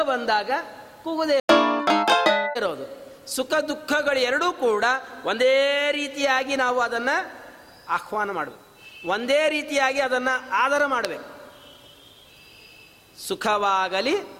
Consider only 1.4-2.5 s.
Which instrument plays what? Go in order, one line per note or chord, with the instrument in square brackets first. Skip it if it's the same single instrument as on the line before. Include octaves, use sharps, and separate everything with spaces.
[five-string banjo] A#3 E4 G#4 [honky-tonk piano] D4 D5 [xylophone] B5 C#6 F6
[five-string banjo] G#3 D#4 [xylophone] F5 A5 [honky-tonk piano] E6
[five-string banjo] A4 C5 F5 [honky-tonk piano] G#5 [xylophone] E7 G7
[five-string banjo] G#3 D#5 [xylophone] D5 A5 F#6 [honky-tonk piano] B6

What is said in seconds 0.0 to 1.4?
ಬಂದಾಗ ಕೂಗದೇ